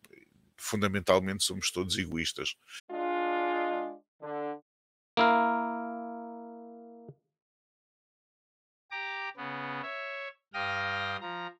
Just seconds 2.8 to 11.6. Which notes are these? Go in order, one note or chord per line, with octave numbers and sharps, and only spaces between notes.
G#3 D4 F4
D3
A#3 E4 A#4
G4 A#5 D6
C#3 B3
C#5 E5
G2 F5 G5 D#6 F6 A#6
F3 A#5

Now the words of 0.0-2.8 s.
Fundamentalmente somos todos egoístas.